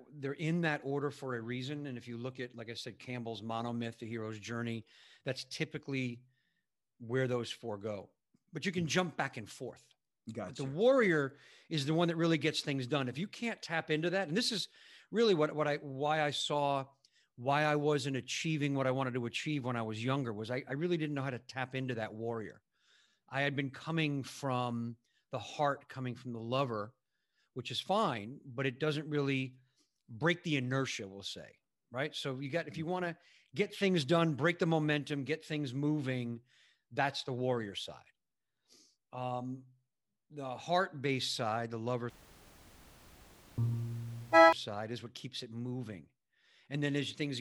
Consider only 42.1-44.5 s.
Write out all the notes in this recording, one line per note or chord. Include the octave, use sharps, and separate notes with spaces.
A#2
E4 E5 G#5